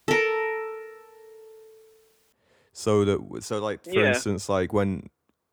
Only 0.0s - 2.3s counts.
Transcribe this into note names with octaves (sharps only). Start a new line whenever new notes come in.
A4 A#4